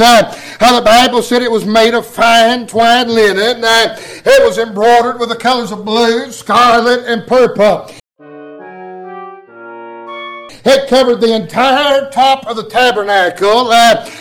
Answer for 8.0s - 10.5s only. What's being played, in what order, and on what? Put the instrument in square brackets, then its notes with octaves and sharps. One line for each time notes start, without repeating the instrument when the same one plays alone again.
[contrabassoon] D3 [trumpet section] F#4 C5 D#5
[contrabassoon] F#3 [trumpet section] A#4 G#5
[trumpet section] G4
[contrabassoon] A#2 [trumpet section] C#4 A#4
[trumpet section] D5 [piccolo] C#6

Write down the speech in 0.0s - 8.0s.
how the Bible said it was made of fine twined linen. it was embroidered with the colors of blue, scarlet, and purple.